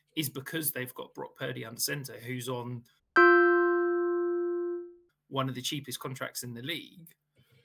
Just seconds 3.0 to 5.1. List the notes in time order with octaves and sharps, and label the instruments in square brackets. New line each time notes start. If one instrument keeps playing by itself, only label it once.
[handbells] F4 E6 G6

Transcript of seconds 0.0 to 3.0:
is because they've got Brock Purdy under center, who's on